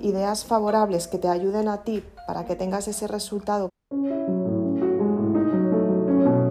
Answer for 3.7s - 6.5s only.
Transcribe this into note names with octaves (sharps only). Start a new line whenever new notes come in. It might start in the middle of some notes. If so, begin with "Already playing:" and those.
C#4
E4
F#3
A2
C#4
F#4
G#3
A2
D#4
F#3
A3
F#3
C#4
B2